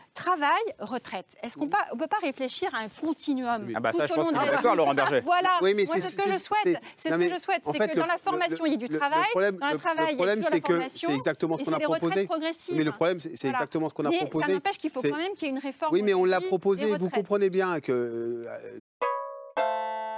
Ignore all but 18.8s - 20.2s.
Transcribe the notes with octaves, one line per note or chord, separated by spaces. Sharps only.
B4 C#5 D#5
A3 C5 E5 F5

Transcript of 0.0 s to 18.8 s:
Travail, retraite. Est-ce qu'on ne peut pas réfléchir à un continuum? Ah bah ça, tout je au pense la d'accord, vie Laurent Berger. Voilà, Oui, mais Moi, c'est- ce que je souhaite. c'est- ce que mais je souhaite. en C'est fait, que le- dans la formation, il y ait du le- le travail. problème- dans le travail, le a problème, c'est la que formation. c'est exactement ce qu'on a proposé. Mais le problème, c'est Voilà. exactement ce qu'on a Mais proposé. ça n'empêche qu'il faut quand même qu'il y ait une réforme. Oui, mais on l'a proposé. Vous comprenez bien que euh,